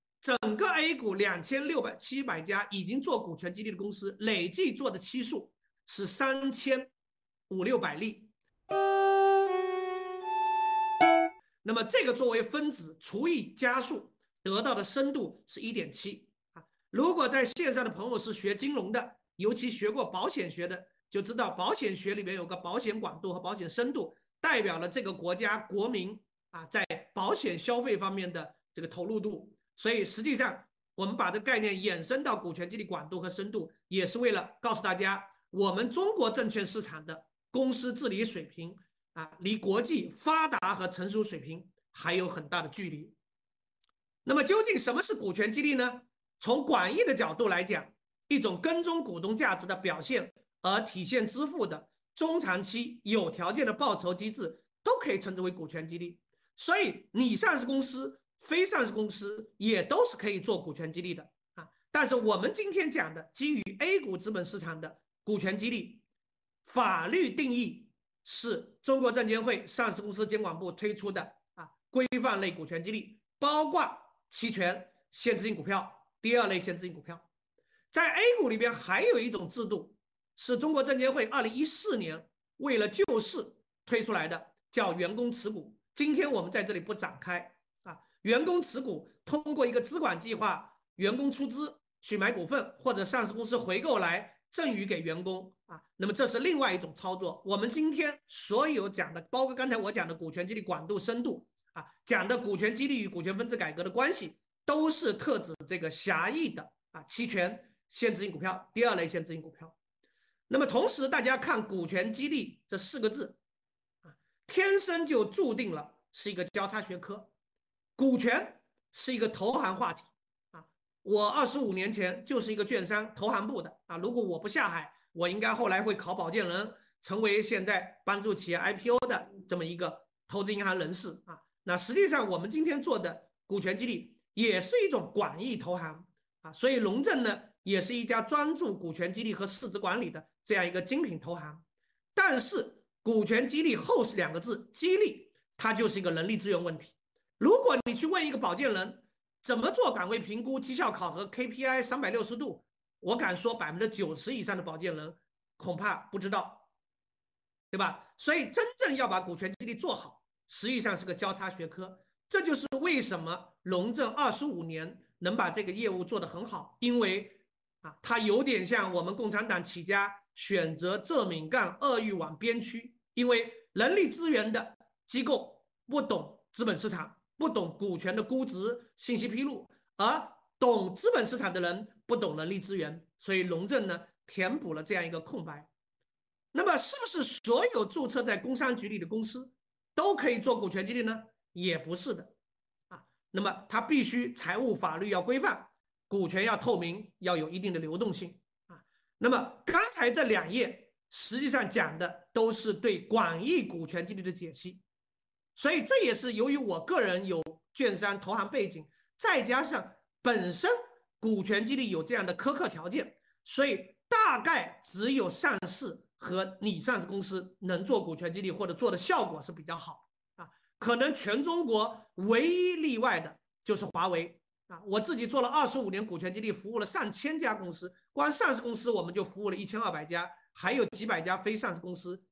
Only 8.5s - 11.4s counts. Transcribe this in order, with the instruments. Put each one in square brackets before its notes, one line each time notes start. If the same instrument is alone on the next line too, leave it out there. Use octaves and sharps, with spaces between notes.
[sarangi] G4 [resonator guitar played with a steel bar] D#5
[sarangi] F#4
A5
[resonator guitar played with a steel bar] E4 F#5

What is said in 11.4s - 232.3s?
那么这个作为分子除以加数得到的深度是一点七啊。如果在线上的朋友是学金融的，尤其学过保险学的，就知道保险学里面有个保险广度和保险深度，代表了这个国家国民啊在保险消费方面的这个投入度。所以实际上我们把这概念衍生到股权激励广度和深度，也是为了告诉大家，我们中国证券市场的公司治理水平。啊，离国际发达和成熟水平还有很大的距离。那么，究竟什么是股权激励呢？从广义的角度来讲，一种跟踪股东价值的表现而体现支付的中长期有条件的报酬机制，都可以称之为股权激励。所以，你上市公司、非上市公司也都是可以做股权激励的啊。但是，我们今天讲的基于 A 股资本市场的股权激励，法律定义。是中国证监会上市公司监管部推出的啊规范类股权激励，包括期权、现值性股票、第二类现值性股票。在 A 股里边还有一种制度，是中国证监会二零一四年为了救市推出来的，叫员工持股。今天我们在这里不展开，员工持股通过一个资管计划，员工出资去买股份，或者上市公司回购来。赠与给员工啊，那么这是另外一种操作。我们今天所有讲的，包括刚才我讲的股权激励广度、深度啊，讲的股权激励与股权分置改革的关系，都是特指这个狭义的啊期权、现值性股票、第二类现值性股票。那么同时，大家看股权激励这四个字啊，天生就注定了是一个交叉学科，股权是一个投行话题啊。我二十五年前就是一个券商投行部的啊，如果我不下海，我应该后来会考保荐人，成为现在帮助企业 IPO 的这么一个投资银行人士啊。那实际上我们今天做的股权激励也是一种广义投行啊，所以龙正呢也是一家专注股权激励和市值管理的这样一个精品投行。但是股权激励后是两个字，激励它就是一个人力资源问题。如果你去问一个保荐人，怎么做岗位评估、绩效考核、KPI 三百六十度？我敢说百分之九十以上的保荐人恐怕不知道，对吧？所以真正要把股权激励做好，实际上是个交叉学科。这就是为什么龙正二十五年能把这个业务做得很好，因为啊，它有点像我们共产党起家选择浙闽赣鄂豫皖边区，因为人力资源的机构不懂资本市场。不懂股权的估值、信息披露，而懂资本市场的人不懂人力资源，所以龙正呢填补了这样一个空白。那么，是不是所有注册在工商局里的公司都可以做股权激励呢？也不是的啊。那么，它必须财务法律要规范，股权要透明，要有一定的流动性啊。那么，刚才这两页实际上讲的都是对广义股权激励的解析。所以这也是由于我个人有券商投行背景，再加上本身股权激励有这样的苛刻条件，所以大概只有上市和拟上市公司能做股权激励，或者做的效果是比较好啊。可能全中国唯一例外的就是华为啊，我自己做了二十五年股权激励，服务了上千家公司，光上市公司我们就服务了一千二百家，还有几百家非上市公司。